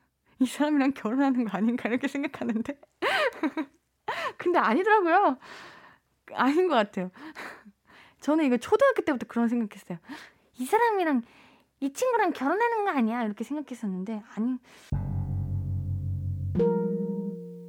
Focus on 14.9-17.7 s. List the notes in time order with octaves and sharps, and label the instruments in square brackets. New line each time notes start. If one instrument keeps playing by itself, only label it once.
[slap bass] F#1 G2 C3
[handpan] F3 A#4 [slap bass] G3 G#3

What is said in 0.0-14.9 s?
이 사람이랑 결혼하는 거 아닌가 이렇게 생각하는데. 근데 아니더라고요. 아닌 것 같아요. 저는 이거 초등학교 때부터 그런 생각했어요. 이 사람이랑 이 친구랑 결혼하는 거 아니야? 이렇게 생각했었는데 아니